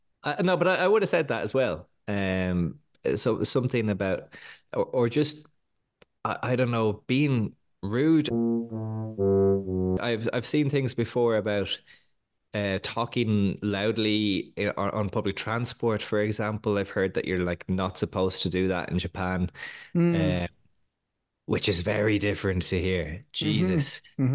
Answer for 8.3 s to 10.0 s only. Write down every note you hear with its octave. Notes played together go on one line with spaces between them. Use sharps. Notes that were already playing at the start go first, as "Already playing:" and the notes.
Already playing: A#2
A2
G2
F#2